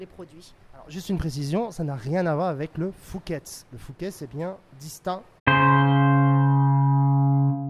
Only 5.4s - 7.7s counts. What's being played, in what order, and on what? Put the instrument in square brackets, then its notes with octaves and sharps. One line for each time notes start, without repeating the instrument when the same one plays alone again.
[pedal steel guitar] C#3 C5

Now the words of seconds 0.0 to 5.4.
produits. Alors, juste une précision, ça n'a rien à voir avec le Fouquet. Le Fouquet, c'est bien distinct